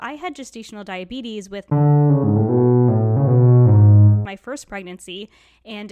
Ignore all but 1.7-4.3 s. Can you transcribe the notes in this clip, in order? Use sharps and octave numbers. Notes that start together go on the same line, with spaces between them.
D3
C#3
G#2
A2
B2
A2
C#3
B2
G#2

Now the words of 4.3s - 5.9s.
my first pregnancy and